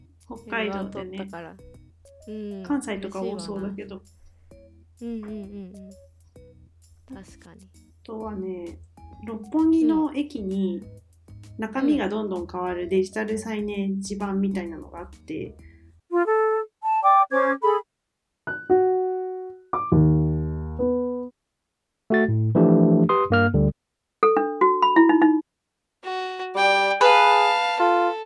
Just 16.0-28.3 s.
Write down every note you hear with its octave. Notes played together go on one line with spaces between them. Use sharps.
F4
A4
A5
D5 G5 D6
C#4 C5 D6 G#6
G#4 A4 B5
F#6
F#4
D6
D#2
B3
A3 F#4 A6
A2
E3 F3 A3 D4 G4
G4 B4 C6 D#6
G2 A#3 F6
D2 D3 G3
A4
D4
F#4
B5
E4
D#4
D#4
F#4
G3 D5 G5
G#4 B4 F5 A5
F4 A4